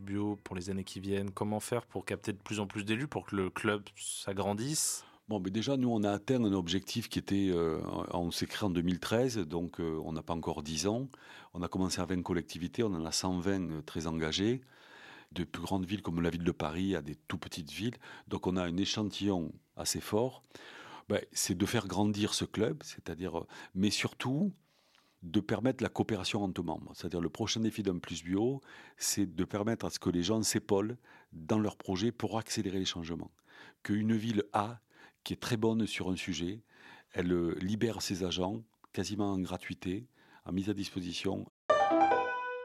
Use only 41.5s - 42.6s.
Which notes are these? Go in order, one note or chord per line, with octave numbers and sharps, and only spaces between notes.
D5
G5
E4
G5
B4